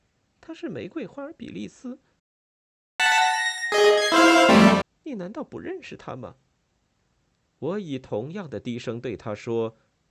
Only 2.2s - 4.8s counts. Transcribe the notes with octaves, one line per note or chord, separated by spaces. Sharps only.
F#5 A5 B6
A#6
G#4 D#5
G#6 C7
E4 C5 F5
F2 G3 A3